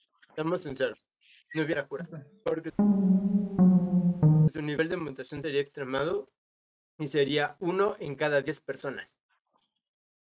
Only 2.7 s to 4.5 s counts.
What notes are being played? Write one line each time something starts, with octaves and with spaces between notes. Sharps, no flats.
G#3
G3
F#3
G3
G#3
G3
F#3
F3
D#3